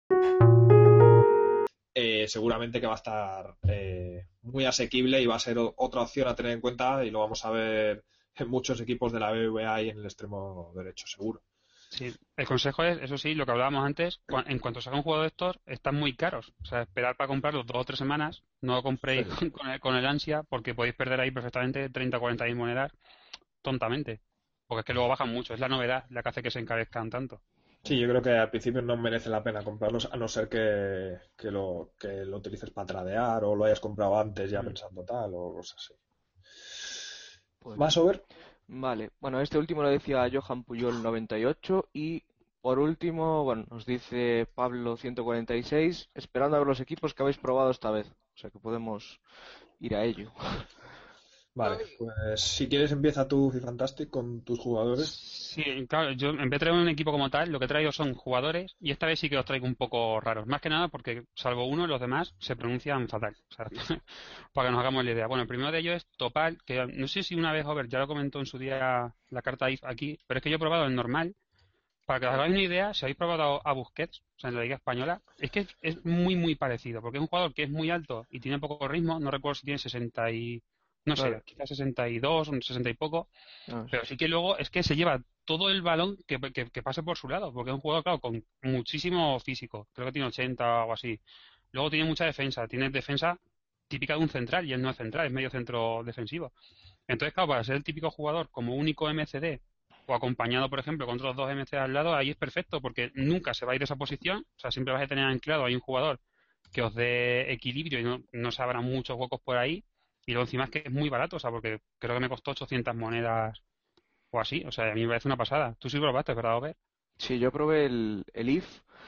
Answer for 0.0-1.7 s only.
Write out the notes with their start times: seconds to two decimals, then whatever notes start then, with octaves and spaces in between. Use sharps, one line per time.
0.10 F#4
0.41 A#2
0.70 G#4
0.85 G#4
1.00 A#4